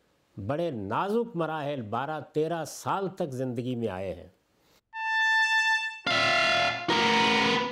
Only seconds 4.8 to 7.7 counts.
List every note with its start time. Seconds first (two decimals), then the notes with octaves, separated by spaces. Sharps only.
4.96 A5
6.07 F4 E5 F5
6.90 B3 A#4 A#5